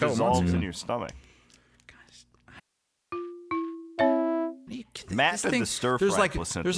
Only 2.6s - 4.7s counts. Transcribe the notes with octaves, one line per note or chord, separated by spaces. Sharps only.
F4
E4
C4 E4 C#5 E5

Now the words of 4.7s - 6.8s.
do you get Matt this did the thing- stir-fry There's like placenta there's